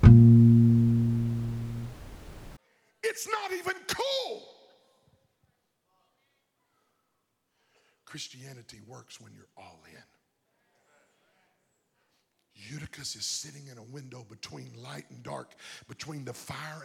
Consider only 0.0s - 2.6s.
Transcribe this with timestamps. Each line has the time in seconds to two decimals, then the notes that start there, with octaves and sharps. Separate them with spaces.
0.03 A#2 A#3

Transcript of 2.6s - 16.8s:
It's not even cool. Christianity works when you're all in. Eutychus is sitting in a window between light and dark, between the fire